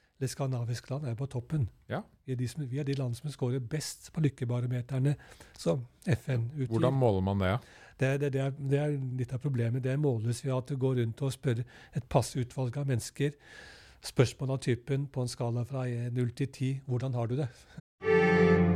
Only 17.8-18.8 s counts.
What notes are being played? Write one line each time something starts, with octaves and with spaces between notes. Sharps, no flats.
F#2 D3 F3 G4 A4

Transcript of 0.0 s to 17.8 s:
det skandinaviske land er på toppen. Ja. Vi, er de som, vi er de land som scorer best på lykkebarometerne som FN utgir. Hvordan måler man det? Det, det, det, er, det, er, litt av problemet. Det måles ved at du går rundt og spør et passe utvalg av mennesker spørsmål av typen på en skala fra 0 til 10 hvordan har du det?